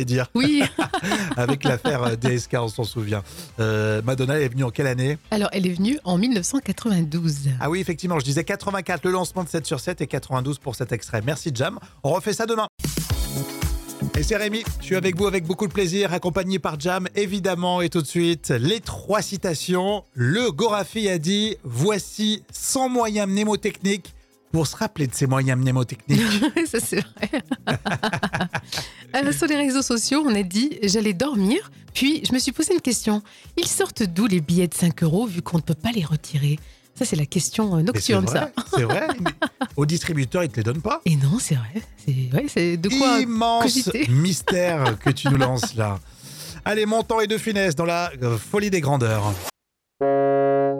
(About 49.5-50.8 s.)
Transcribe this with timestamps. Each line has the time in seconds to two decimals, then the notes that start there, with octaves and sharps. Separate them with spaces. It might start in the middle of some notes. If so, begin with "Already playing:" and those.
50.01 C#3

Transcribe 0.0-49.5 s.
dire, Oui. avec l'affaire DSK, on s'en souvient. Euh, Madonna elle est venue en quelle année? Alors, elle est venue en 1992. Ah oui, effectivement, je disais 84, le lancement de 7 sur 7 et 92 pour cet extrait. Merci Jam, on refait ça demain. Et c'est Rémi, je suis avec vous avec beaucoup de plaisir, accompagné par Jam, évidemment. Et tout de suite, les trois citations. Le Gorafi a dit Voici 100 moyens mnémotechniques pour se rappeler de ces moyens mnémotechniques. Ça, c'est vrai. Alors, sur les réseaux sociaux, on a dit j'allais dormir, puis je me suis posé une question. Ils sortent d'où les billets de 5 euros vu qu'on ne peut pas les retirer? Ça, c'est la question euh, c'est nocturne, vrai, ça. c'est vrai. Au distributeur, ils te les donnent pas. Et non, c'est vrai. C'est ouais, c'est de quoi Immense cogiter. mystère que tu nous lances là. Allez, montant et de finesse dans la euh, folie des grandeurs.